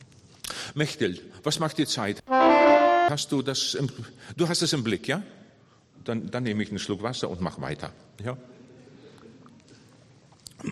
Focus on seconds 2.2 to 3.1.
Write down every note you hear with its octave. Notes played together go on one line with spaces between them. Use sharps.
C4
E4
D4
E4
D4 F4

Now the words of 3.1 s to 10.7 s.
Hast du das, im, du hast es im Blick, ja? Dann, dann nehme ich einen Schluck Wasser und mach weiter, ja?